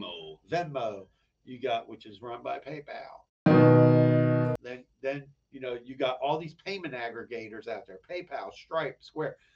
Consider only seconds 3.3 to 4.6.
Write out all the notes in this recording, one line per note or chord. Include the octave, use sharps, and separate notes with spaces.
B2 D#3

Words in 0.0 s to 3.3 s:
Venmo. Venmo, you got which is run by PayPal.